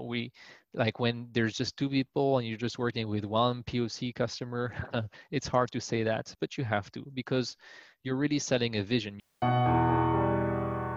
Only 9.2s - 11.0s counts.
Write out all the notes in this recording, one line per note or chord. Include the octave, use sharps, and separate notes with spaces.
B2 F#5
E2
E2
G3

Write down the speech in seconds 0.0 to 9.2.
We like when there's just two people and you're just working with one poc customer it's hard to say that but you have to because you're really setting a vision.